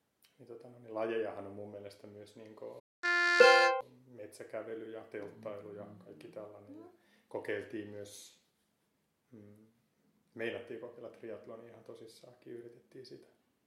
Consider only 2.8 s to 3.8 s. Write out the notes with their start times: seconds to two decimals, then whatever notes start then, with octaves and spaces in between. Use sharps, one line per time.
3.04 F4
3.40 B4 C5 G5